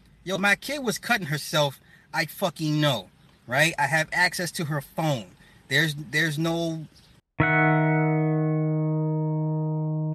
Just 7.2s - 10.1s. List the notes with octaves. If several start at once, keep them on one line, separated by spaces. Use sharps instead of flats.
D#3 E5 F#5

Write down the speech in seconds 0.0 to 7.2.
yo my kid was cutting herself i fucking know right i have access to her phone there's there's no